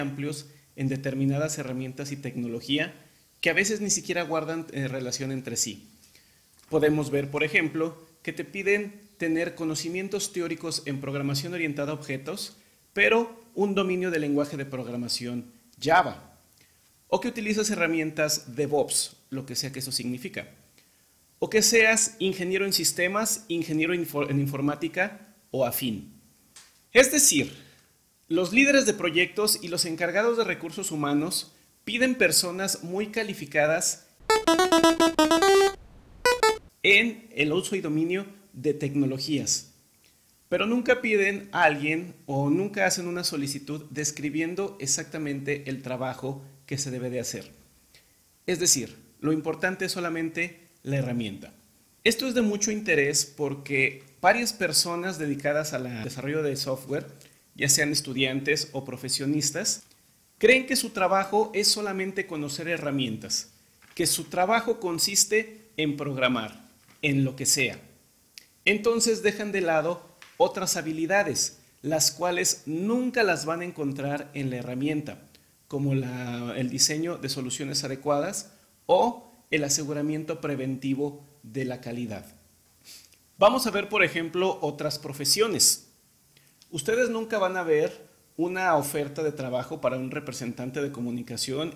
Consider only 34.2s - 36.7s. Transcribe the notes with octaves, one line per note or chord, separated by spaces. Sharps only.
A4
E4
F#4
E4
E4
E4
D#4
E4
G4
B4
A4